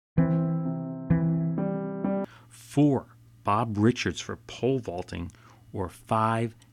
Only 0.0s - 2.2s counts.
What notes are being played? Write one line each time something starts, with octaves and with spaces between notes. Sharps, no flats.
E3 C4
C3
E3 C4
G3
G3